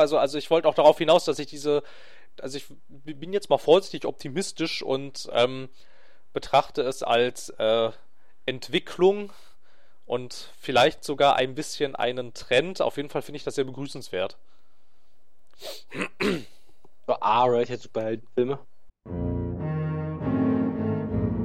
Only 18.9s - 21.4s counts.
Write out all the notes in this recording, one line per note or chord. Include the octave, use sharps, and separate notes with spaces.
A#1 F2
F2 D#3
A1 F#2 D#3 A3 C4 C#4
G#2 D#3 A3
A#1 F2 G#2 A3 A#3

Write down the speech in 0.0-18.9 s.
Also, also ich wollte auch darauf hinaus, dass ich diese, also ich bin jetzt mal vorsichtig optimistisch und ähm, betrachte es als äh, Entwicklung und vielleicht sogar ein bisschen einen Trend. Auf jeden Fall finde ich das sehr begrüßenswert. So R-rated Superheldenfilme.